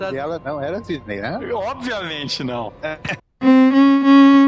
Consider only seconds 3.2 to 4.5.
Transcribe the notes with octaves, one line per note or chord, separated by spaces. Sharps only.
C4
C#4
C#4